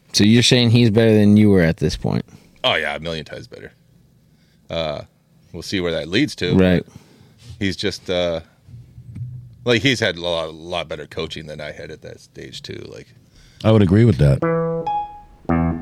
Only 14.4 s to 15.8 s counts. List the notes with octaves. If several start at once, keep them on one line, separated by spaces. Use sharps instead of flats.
E3
G#5
E2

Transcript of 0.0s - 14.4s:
so you're saying he's better than you were at this point, Oh yeah, a million times better. Uh, we'll see where that leads to. right? He's just uh, like he's had a lot, a lot better coaching than I had at that stage too. Like I would agree with that.